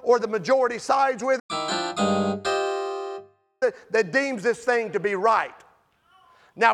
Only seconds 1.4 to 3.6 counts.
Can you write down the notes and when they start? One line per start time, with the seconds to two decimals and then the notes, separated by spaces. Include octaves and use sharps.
1.50 D#3 E4 D6
1.68 F3 D4 E4 F4 G5
1.97 G2 D#3 G#3 F5 D#6
2.45 F4 G4 C5 D#5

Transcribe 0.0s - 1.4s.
or the majority sides with